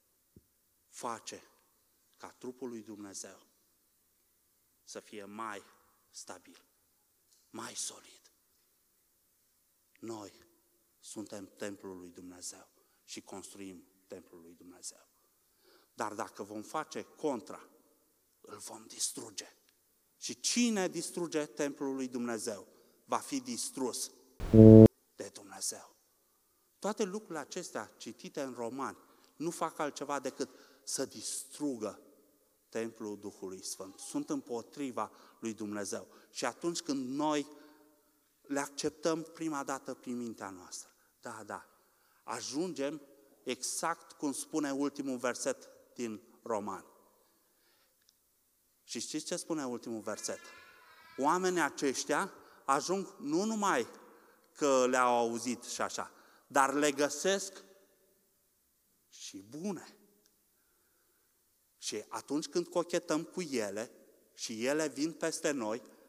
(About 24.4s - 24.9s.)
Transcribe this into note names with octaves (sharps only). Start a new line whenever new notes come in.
A2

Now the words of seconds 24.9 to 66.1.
de Dumnezeu. Toate lucrurile acestea citite în romani nu fac altceva decât să distrugă templul Duhului Sfânt. Sunt împotriva lui Dumnezeu. Și atunci când noi le acceptăm prima dată prin mintea noastră, da, da, ajungem exact cum spune ultimul verset din Roman. Și știți ce spune ultimul verset? Oamenii aceștia ajung nu numai că le-au auzit și așa, dar le găsesc și bune. Și atunci când cochetăm cu ele și ele vin peste noi,